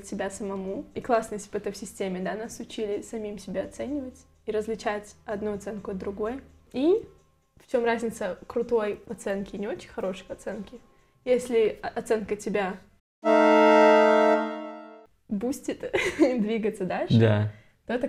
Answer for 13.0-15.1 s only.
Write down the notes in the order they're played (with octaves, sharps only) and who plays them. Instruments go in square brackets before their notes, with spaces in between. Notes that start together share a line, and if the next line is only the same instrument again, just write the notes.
[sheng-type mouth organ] A3 D#4 E5 F5